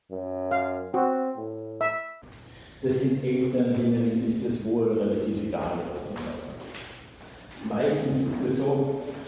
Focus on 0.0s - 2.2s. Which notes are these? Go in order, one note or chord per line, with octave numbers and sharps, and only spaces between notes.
F#2
F5
C4 F#4
A2
E5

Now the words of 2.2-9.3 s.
das sind Eltern, denen ist das Wohl relativ egal. Meistens ist es so,